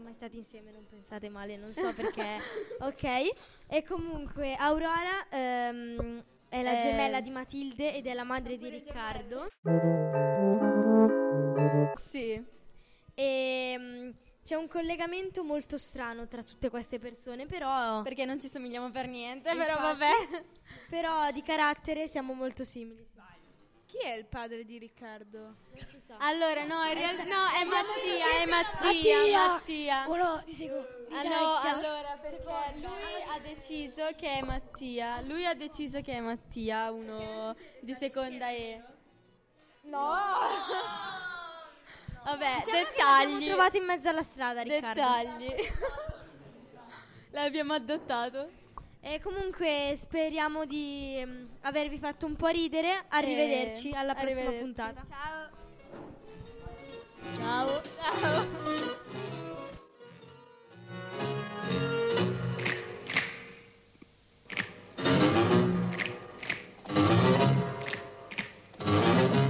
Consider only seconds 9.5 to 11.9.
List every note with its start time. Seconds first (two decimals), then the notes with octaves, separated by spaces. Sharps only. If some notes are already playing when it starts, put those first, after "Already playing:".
9.65 E3 G#4 C5 E5 A5
9.82 E3
9.97 D#3
10.13 D3 G#4 C5 E5 A5
10.36 G3
10.54 A3
10.60 G#3 C#4 E4 G#4 C5
10.73 G#3
10.83 A3
11.08 C#4 E4 G#4 C5
11.31 D3
11.55 D3 G#4 C#5 E5 A5
11.71 D3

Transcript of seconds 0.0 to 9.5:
mai stati insieme, non pensate male, non so perché. ok? E comunque Aurora ehm, è la Eh. gemella di Matilde ed è la madre di Riccardo.